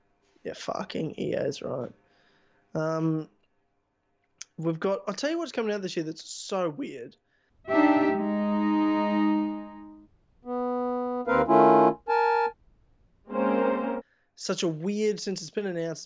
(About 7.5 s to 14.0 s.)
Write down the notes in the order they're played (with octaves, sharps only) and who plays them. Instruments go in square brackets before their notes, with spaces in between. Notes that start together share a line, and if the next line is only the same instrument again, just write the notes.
[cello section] D4 D#4 G4 E5
G#3 D#4
[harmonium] B3
D#2 A#3 C4 A#4 B4 F5
D#3 A3 C#4 E4 F4
A#4 G#5 A5
[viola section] G#3 A#3 C4 C#4 A#4 C5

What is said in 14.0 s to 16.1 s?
Such a weird since it's been announced.